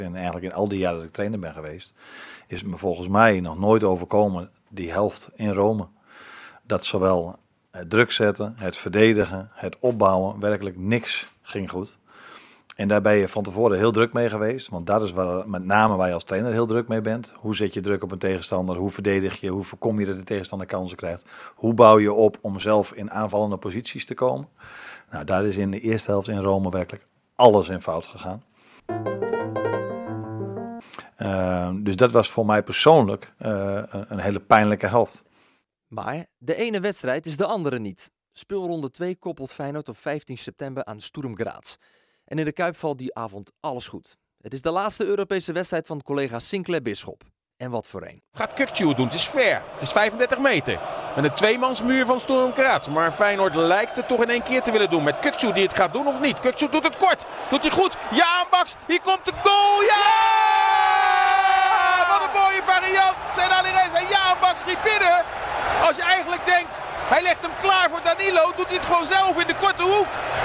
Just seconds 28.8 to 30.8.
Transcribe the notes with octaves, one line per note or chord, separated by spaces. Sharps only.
A2 F4
G3 C5
A#3 A#4
A#4
A2 C5
A2 C5
A#4
G3 C5
A#3
A2
A2
G3
A#3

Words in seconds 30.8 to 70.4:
Uh, dus dat was voor mij persoonlijk een, een hele pijnlijke helft. Maar de ene wedstrijd is de andere niet. Speelronde 2 koppelt Feyenoord op 15 september aan Sturm Graz. En in de Kuip valt die avond alles goed. Het is de laatste Europese wedstrijd van collega Sinclair Bisschop. En wat voor een. Gaat Kukcu doen. Het is ver. Het is 35 meter. En een tweemansmuur van Graz. Maar Feyenoord lijkt het toch in één keer te willen doen. Met Kukcu die het gaat doen of niet. Kukcu doet het kort. Doet hij goed. Ja. Hier komt de goal. Ja! Wat een mooie variant. En Alireza. Ja, Max schiet binnen. Als je eigenlijk denkt, hij legt hem klaar voor Danilo, doet hij het gewoon zelf in de korte hoek.